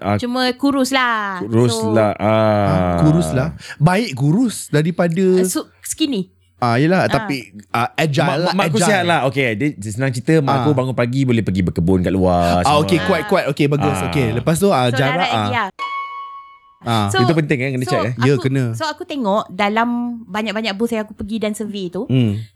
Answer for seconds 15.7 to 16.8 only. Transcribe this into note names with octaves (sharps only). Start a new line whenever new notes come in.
B5 C#6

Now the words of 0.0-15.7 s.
Ah Cuma kurus lah. kurus So, lah. Ah. Kurus lah. Baik kurus daripada uh, So, skinny. ah yelah tapi ah, agile Mak, lah. mak, mak aku agile. sihat lah Okay dia, dia senang cerita Mak Ah. aku bangun pagi Boleh pergi berkebun kat luar Ah semua. okay kuat kuat okay bagus Ah. okay lepas tu ah So, jarak lagi lah.